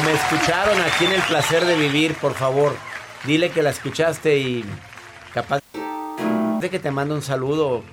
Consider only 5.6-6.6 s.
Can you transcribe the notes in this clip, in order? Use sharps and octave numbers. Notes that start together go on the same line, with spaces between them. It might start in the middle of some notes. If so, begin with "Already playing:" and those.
D#4 G4 A4
B1 A#2 G3 A3 D#4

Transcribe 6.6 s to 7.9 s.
de que te mande un saludo